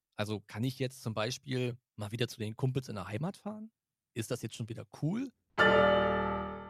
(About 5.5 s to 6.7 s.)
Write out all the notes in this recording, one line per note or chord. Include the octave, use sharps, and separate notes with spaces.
D#1 A4 D5 F6 A6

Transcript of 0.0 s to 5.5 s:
Also kann ich jetzt zum Beispiel mal wieder zu den Kumpels in der Heimat fahren? Ist das jetzt schon wieder cool?